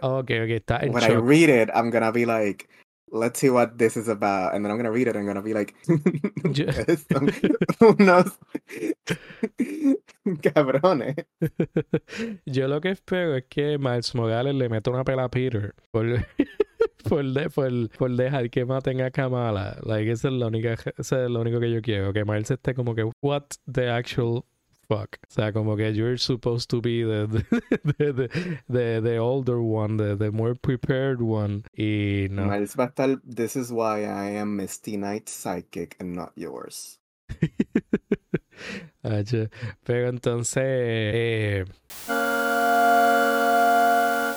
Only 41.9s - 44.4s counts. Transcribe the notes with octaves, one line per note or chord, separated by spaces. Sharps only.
A#3 C#4 F5 F#6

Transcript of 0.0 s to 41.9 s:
Ok, ok, está en when I shock. read it, I'm gonna be like, let's see what this is about. And then I'm gonna read it and I'm gonna be like, Yo- "Ustedes son unos cabrones. Yo lo que espero es que Miles Morales le meta una pela a Peter por, por, de- por- por dejar que maten a Kamala. Like, esa es la única, eso es lo único que yo quiero. Que Miles esté como que, what the actual fuck. O sea, como que you're supposed to be the, the, the, the, the older one, the, the more prepared one. Y no. Miles va a estar, this is why I am Misty Knight's psychic and not yours. Pero entonces, eh,